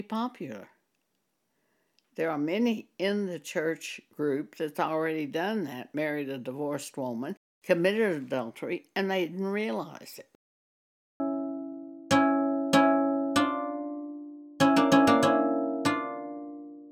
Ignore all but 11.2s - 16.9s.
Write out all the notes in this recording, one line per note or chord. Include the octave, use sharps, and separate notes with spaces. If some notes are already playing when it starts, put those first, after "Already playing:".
Already playing: C#4 E4
C#4 E4
C#4 E4
D4 F4
C#4 E4
A#3 D4
C#4 E4
A#3 D4
C#4 E4
D4 F4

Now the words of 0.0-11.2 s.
popular. There are many in the church group that's already done that, married a divorced woman, committed adultery, and they didn't realize it.